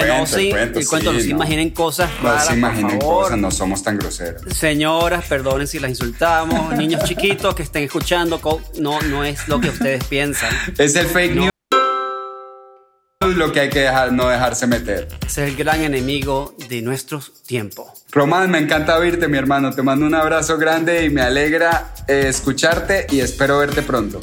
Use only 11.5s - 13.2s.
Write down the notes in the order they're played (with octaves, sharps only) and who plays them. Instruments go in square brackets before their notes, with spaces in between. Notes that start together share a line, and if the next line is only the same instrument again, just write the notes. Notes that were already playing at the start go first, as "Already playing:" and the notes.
[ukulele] G4 C5 [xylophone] E6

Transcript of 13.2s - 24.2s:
news lo que hay que dejar, no dejarse meter. Ese es el gran enemigo de nuestros tiempos. Román, me encanta oírte, mi hermano. Te mando un abrazo grande y me alegra eh, escucharte y espero verte pronto.